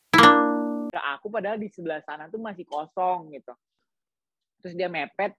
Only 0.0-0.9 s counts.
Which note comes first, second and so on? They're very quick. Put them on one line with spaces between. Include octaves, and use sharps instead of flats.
E4 A#3 D4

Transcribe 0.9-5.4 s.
ke aku padahal di sebelah sana tuh masih kosong gitu. Terus dia mepet